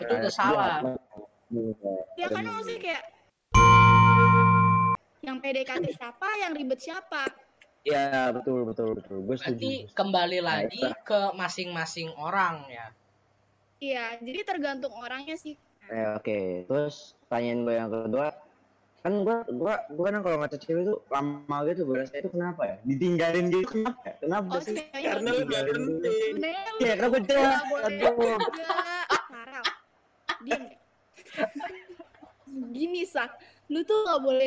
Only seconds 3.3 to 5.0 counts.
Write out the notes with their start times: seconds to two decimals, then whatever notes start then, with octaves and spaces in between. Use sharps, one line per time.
3.54 A2 F3 A#4 C6 D7